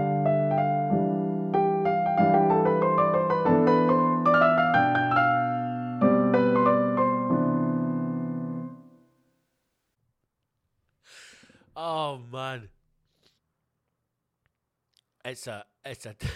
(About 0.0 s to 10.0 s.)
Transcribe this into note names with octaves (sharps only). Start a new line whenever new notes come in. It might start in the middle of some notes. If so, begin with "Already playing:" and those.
Already playing: D3 G3 D4 F5
E5
G5
F5
E3 G3 D4
G4 G5
F5
G5
E3 G3 D4 F5
G4 G5
A4 A5
B4 B5
C5 C6
D5 D6
C5 C6
B4 B5
E3 B3 D4 A4 A5
B4 B5
C5 C6
D5 D6
F6
E5 E6
F5 F6
B2 B3 D4 G5 G6
G5 G6
E6
F5 F6
B2 G3 C4 D5 D6
B4 B5
C6
D5 D6
C5 C6
C3 E3 B3 D4